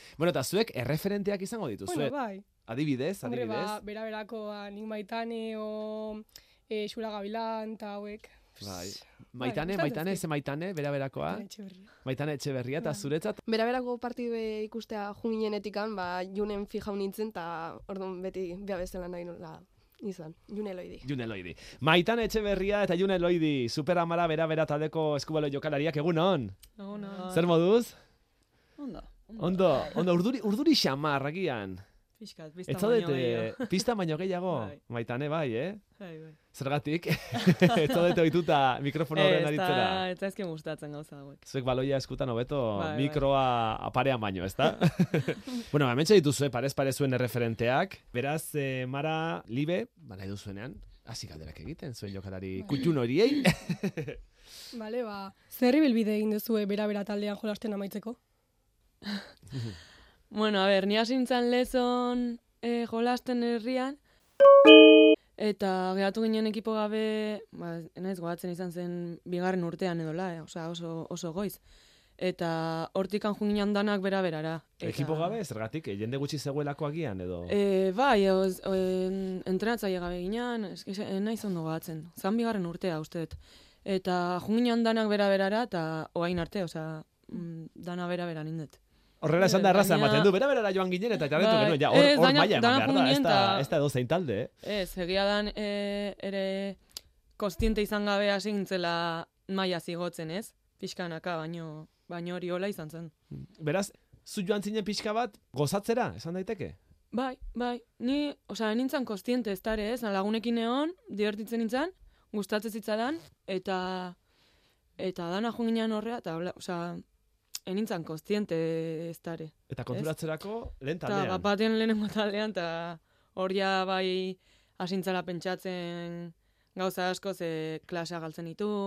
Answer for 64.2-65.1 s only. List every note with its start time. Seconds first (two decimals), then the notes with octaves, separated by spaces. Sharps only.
64.40 C#5 C#6
64.65 D#4 A4 D#5 D#7 F#7 G7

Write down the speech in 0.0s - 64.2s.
Bueno, eta zuek erreferenteak izango dituzu, Bueno, bai. adibidez, Hombre, adibidez. ba, bera berako, ba, nik maitane o e, xula gabilan, eta hauek. Bai. Maitane, gustatzen maitane, ze maitane, bera berakoa. Maitane Etxeberria. Maitane etxe berria, eta Bai. zuretzat, Beraberako partidue ikustea junginenetikan, ba junen fijau nintzen eta orduan beti bea bezala nahi nola izan. June loidi. June Loidi. Maitane etxe berria eta June Loidi, superamara bera bera taldeko eskubalo jokalariak egun on. Ona. Zer moduz? Ondo. Ondo, ondo, urduri, urduri xamar, agian. Ez zaudet, baino eh, gehiago. pista baino gehiago. Bai. Maitane bai, eh? Bai, bai. Zergatik, ez zaudet ohituta mikrofono horren Ez aritzera. da, ez zaizkin gustatzen gauza hauek. Zuek baloia eskutan hobeto Bai, bai. mikroa aparean baino, ezta? bueno, hemen dituzue, parez pare zuen erreferenteak. Beraz, eh, Mara, Libe, ba nahi duzuenean, hasi galderak egiten, zuen jokalari Bai. kutxun horiei. Bale, ba, zerri bilbide egin duzue bera-bera taldean jolasten amaitzeko? Bueno, a ber, ni hasi nintzen lezon eh, jolasten herrian,